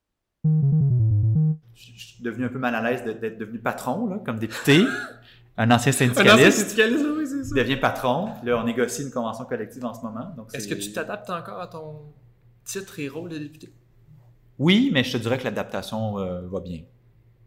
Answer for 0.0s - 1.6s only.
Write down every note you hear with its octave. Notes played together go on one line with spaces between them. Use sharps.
D#3
C#3
D#3
C#3
B2
A2
G#2
A2
D#3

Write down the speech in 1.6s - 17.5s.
je- je suis devenu un peu mal à l'aise d'être devenu patron, là, comme député, un ancien Un ancien syndicaliste syndicaliste, oui, c'est ça. devient patron. Puis Là, on négocie une convention collective en ce moment. Donc Est-ce que tu t'adaptes encore à ton titre et rôle de député? Oui, mais je te dirais que l'adaptation euh, va bien.